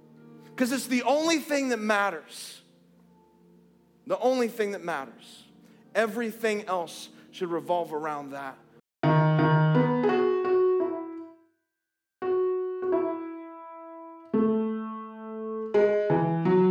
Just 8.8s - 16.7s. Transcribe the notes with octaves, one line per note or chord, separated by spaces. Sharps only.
D#3
D#3
B3
G#4
F#4
F#4
E4
F#4
F#4
E4
A3
G#3
E3
F#3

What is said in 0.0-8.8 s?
Because it's the only thing that matters. The only thing that matters. Everything else should revolve around that